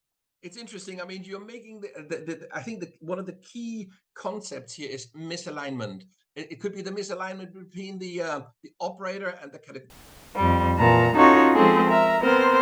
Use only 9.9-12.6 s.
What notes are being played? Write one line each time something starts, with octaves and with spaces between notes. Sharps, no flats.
F2 G3
A#2 E3 A5 A#5
C#4 D#4 F4 F#4 A4 C#5
F3 G#3 C4 G#4 A4
A#4 E5 A#5
B3 C4 A#4 C5